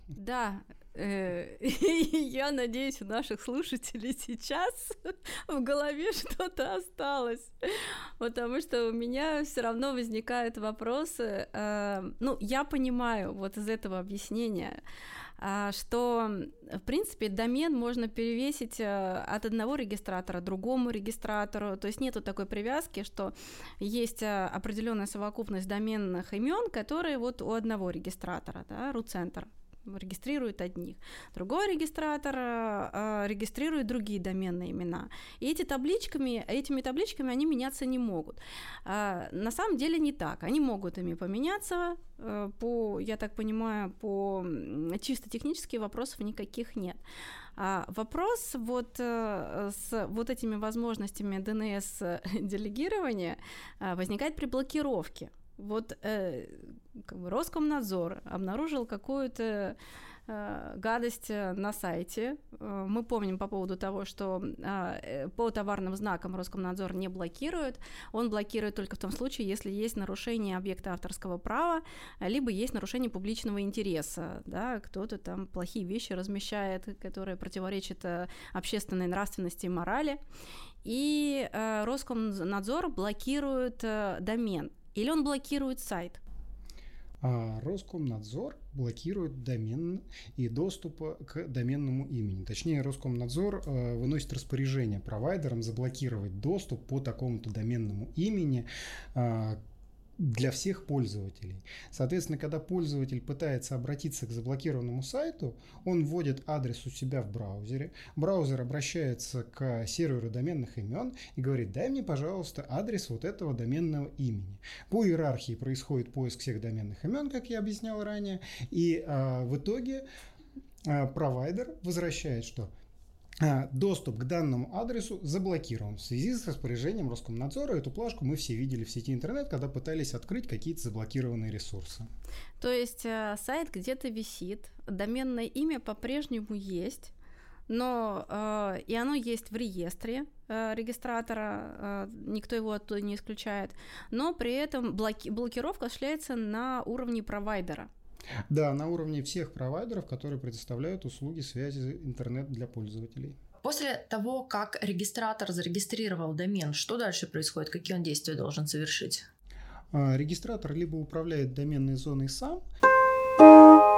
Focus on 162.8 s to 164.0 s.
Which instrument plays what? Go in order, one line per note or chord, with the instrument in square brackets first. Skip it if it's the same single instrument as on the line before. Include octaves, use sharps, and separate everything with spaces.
[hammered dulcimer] C5
[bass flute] D#4 [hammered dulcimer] G#4 D#5